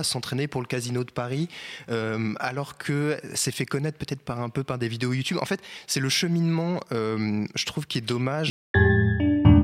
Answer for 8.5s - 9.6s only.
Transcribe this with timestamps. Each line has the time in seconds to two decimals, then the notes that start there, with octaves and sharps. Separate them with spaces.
8.74 F2 A2 G#3 G4 G#6 A6
9.20 D4
9.45 E2 G2 A#2 D#3 G#3 D4